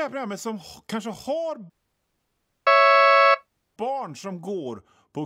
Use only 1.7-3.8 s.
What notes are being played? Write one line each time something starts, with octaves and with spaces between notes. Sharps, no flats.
C#5 E5